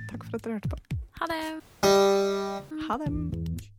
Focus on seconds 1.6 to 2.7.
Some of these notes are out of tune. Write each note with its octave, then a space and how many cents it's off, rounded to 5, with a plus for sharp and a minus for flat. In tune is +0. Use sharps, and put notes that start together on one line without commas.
G3 +10 D#5 +25